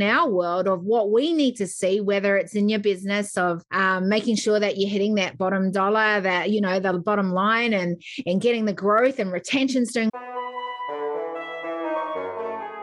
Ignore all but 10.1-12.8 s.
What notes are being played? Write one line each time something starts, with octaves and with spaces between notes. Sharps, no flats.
B3
B5
B5
D3
E3
E5
E3
D#4
C#6
F#2
A3
G#4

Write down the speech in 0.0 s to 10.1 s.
our world of what we need to see, whether it's in your business of um, making sure that you're hitting that bottom dollar, that you know the bottom line, and and getting the growth and retention's doing